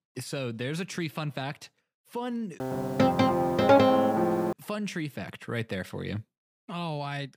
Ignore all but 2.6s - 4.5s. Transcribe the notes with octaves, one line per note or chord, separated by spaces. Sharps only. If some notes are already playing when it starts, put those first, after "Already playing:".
Already playing: C3
G1
F2 C4
C4
F3
G#3 C4
C#4
C4
A2
F3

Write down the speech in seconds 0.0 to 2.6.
so there's a tree fun fact. Fun